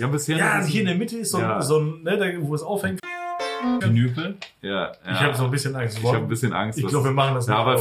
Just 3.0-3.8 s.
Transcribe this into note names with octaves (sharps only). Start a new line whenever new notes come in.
F4
C#4 A4 C5
B3 A#4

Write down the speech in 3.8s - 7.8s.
Ich Pinüpel. Ja, ja. habe so ein bisschen Angst. ich habe ein bisschen Angst. Ich glaube, wir machen das Ja, nicht auf.